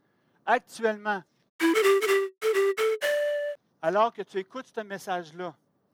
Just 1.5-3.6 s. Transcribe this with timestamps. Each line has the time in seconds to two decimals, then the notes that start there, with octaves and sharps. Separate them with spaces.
1.61 E4
1.75 A4
1.83 G4
2.01 A4
2.07 G4
2.43 A4
2.54 G4
2.78 A4
3.02 D5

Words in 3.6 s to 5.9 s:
alors que tu écoutes ce message-là,